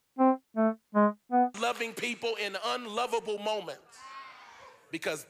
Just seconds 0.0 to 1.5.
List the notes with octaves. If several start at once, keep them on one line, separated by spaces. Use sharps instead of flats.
C4
A3
G#3
B3